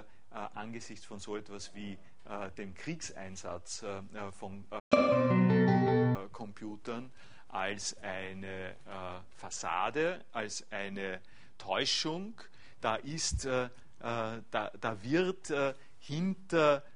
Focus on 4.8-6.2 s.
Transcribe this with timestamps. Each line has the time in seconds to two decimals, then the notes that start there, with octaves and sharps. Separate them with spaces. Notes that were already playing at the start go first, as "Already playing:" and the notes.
4.93 C4 D5
5.12 B2 C5
5.30 F#3
5.49 B2 A4
5.68 B2 G4
5.87 B2 A4